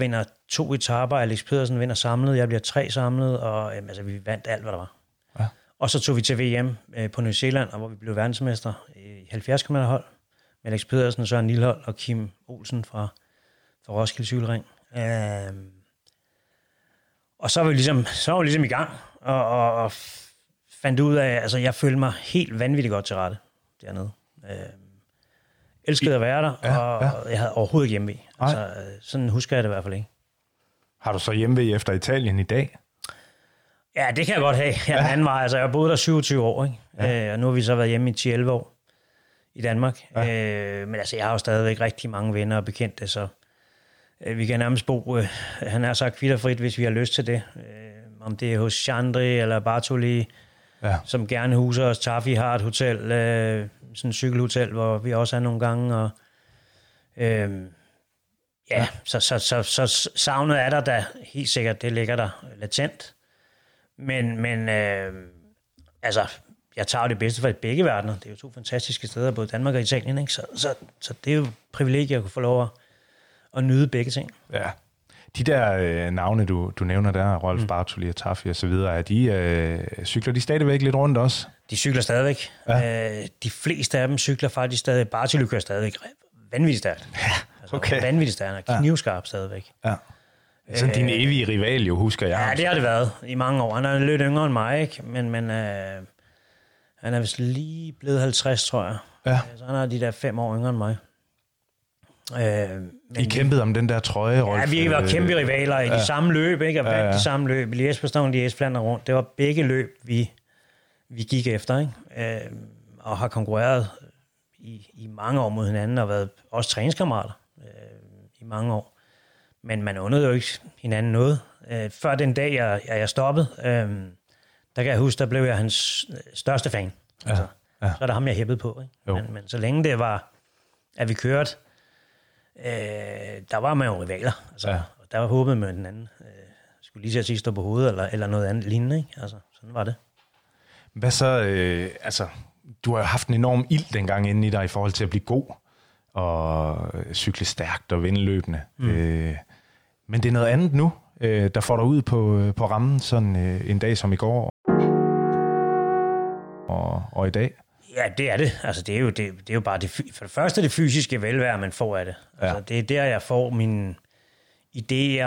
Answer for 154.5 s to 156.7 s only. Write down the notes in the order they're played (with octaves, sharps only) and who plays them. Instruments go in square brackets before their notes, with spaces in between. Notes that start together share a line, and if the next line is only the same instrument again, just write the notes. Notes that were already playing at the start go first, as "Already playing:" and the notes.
[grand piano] D#3 F#3 A#3 F4 G#4 [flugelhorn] F#4